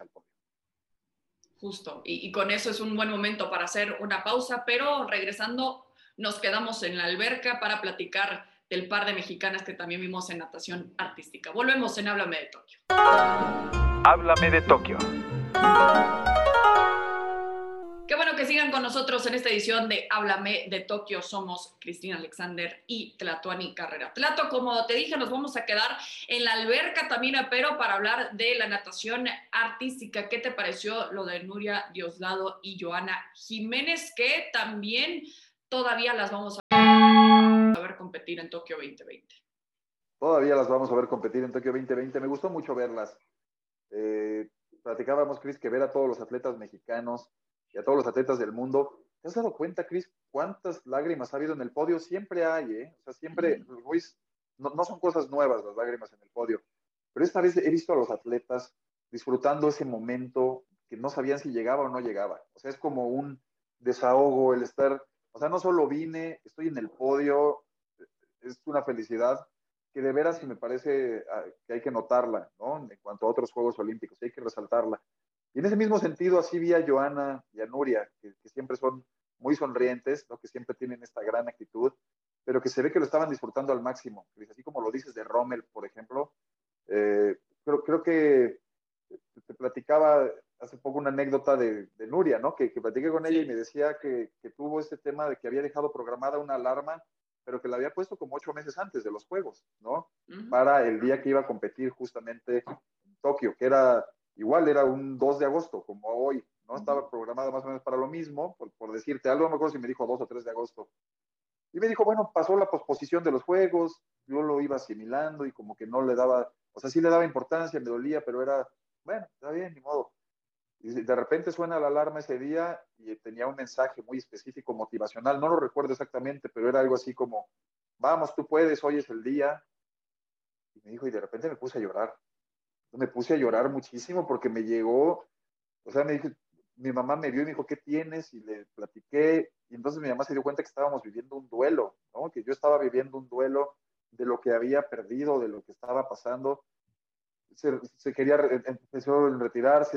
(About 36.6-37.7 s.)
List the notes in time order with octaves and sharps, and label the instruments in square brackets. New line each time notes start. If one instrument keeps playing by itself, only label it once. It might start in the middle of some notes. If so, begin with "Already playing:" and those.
[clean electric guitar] A3 [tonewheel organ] G#5 C#6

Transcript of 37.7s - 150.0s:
a ver competir en Tokio 2020? Todavía las vamos a ver competir en Tokio 2020. Me gustó mucho verlas. Eh, platicábamos, Cris, que ver a todos los atletas mexicanos y a todos los atletas del mundo ¿Te has dado cuenta, Cris, cuántas lágrimas ha habido en el podio? Siempre hay, ¿eh? O sea, siempre, no, no, son cosas nuevas las lágrimas en el podio, pero esta vez he visto a los atletas disfrutando ese momento que no sabían si llegaba o no llegaba. O sea, es como un desahogo el estar, o sea, no solo vine, estoy en el podio, es una felicidad que de veras me parece ah, que hay que notarla, ¿no? En cuanto a otros Juegos Olímpicos, hay que resaltarla. Y en ese mismo sentido, así vi a Joana y a Nuria, que, siempre son muy sonrientes, ¿no? que siempre tienen esta gran actitud, pero que se ve que lo estaban disfrutando al máximo. Así como lo dices de Rommel, por ejemplo, eh, creo, creo que te platicaba hace poco una anécdota de, Nuria, ¿no? Que, que, platiqué con ella y me decía que, que, tuvo este tema de que había dejado programada una alarma, pero que la había puesto como ocho meses antes de los Juegos, ¿no? Para el día que iba a competir justamente en Tokio, que era igual era un 2 de agosto, como hoy, ¿no? Estaba programado más o menos para lo mismo, por, decirte algo, no me acuerdo si me dijo 2 o 3 de agosto. Y me dijo, bueno, pasó la posposición de los juegos, yo lo iba asimilando y como que no le daba, o sea, sí le daba importancia, me dolía, pero era, bueno, está bien, ni modo. Y de repente suena la alarma ese día y tenía un mensaje muy específico, motivacional, no lo recuerdo exactamente, pero era algo así como, vamos, tú puedes, hoy es el día. Y me dijo, y de repente me puse a llorar me puse a llorar muchísimo porque me llegó, o sea, me dije, mi mamá me vio y me dijo, ¿qué tienes? Y le platiqué, y entonces mi mamá se dio cuenta que estábamos viviendo un duelo, ¿no? Que yo estaba viviendo un duelo de lo que había perdido, de lo que estaba pasando. Se, quería, empezó a retirarse,